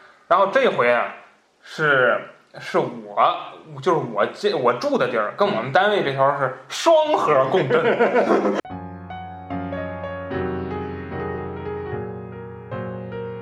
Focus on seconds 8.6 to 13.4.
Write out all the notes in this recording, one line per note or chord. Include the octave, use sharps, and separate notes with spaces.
F#5
F#2 F3 G#5
F#5
F#2 F3 F5
C#5
D#5
C#5
F2 C3 D#3 F#3 F#4
G#4
F2 C3 D#3 F#3 F#4
G#4
F#4
G#4
A#4
G#4
F#4
A#2 F#3 G#4
A#4
A#2 F#3 C5
A#4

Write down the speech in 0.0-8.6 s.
然后这回啊，是是我就是我这我住的地儿跟我们单位这条是双核共振。